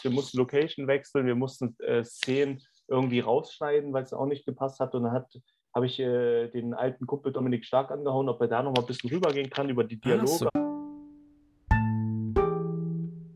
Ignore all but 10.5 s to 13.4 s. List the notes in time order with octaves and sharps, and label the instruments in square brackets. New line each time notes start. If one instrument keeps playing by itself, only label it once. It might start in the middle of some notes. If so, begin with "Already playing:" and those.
[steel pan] D4
[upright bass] A2 [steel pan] A5
[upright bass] E3 [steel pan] G4 G#4 D6